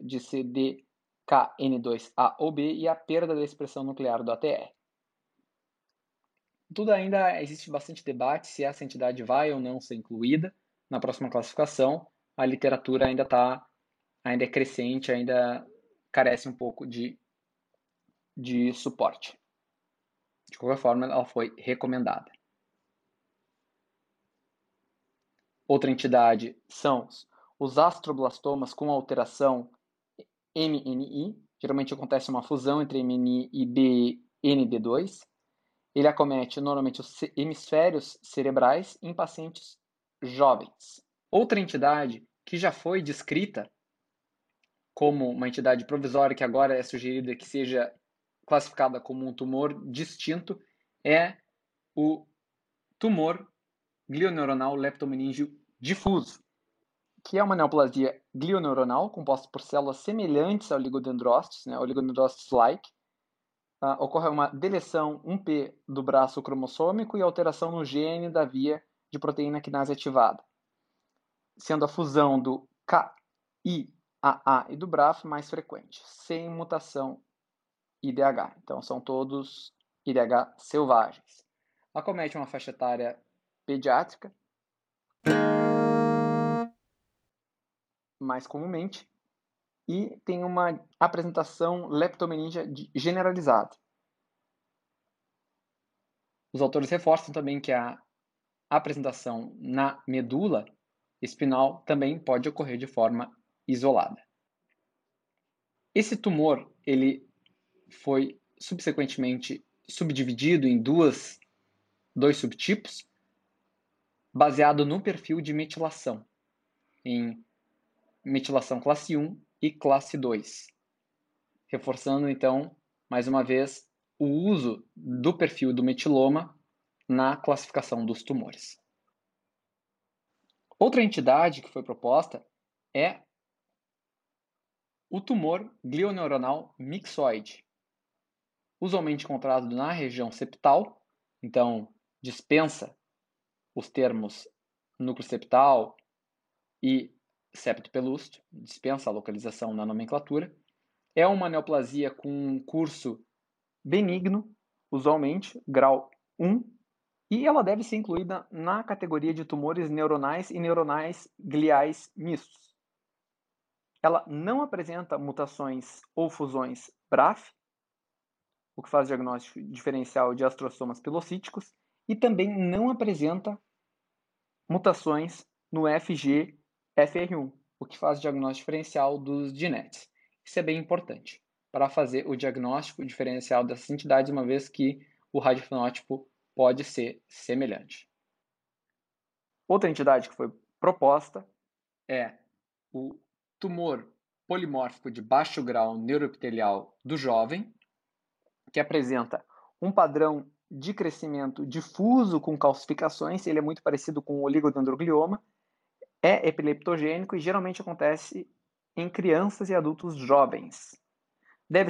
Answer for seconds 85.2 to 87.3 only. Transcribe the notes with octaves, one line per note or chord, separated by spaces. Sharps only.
D#3 G#3 A#3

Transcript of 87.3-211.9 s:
mais comumente, e tem uma apresentação leptomeningia generalizada. Os autores reforçam também que a apresentação na medula espinal também pode ocorrer de forma isolada. Esse tumor ele foi subsequentemente subdividido em duas, dois subtipos, baseado no perfil de metilação, em metilação classe 1 e classe 2. Reforçando então, mais uma vez, o uso do perfil do metiloma na classificação dos tumores. Outra entidade que foi proposta é o tumor glioneuronal mixoide, usualmente encontrado na região septal, então dispensa os termos núcleo septal e septo pelúceo, dispensa a localização na nomenclatura. É uma neoplasia com um curso benigno, usualmente, grau 1, e ela deve ser incluída na categoria de tumores neuronais e neuronais gliais mistos. Ela não apresenta mutações ou fusões BRAF, o que faz diagnóstico diferencial de astrosomas pilocíticos, e também não apresenta mutações no FG-FR1, o que faz diagnóstico diferencial dos DNETs. Isso é bem importante para fazer o diagnóstico diferencial dessas entidades, uma vez que o radiofenótipo pode ser semelhante. Outra entidade que foi proposta é o tumor polimórfico de baixo grau neuroepitelial do jovem, que apresenta um padrão de crescimento difuso com calcificações, ele é muito parecido com o oligodendroglioma, é epileptogênico e geralmente acontece em crianças e adultos jovens. Deve